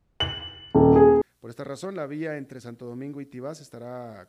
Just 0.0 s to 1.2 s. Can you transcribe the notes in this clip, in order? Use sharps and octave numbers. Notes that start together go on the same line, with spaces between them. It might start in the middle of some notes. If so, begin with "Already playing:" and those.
F#7
D#1
G#4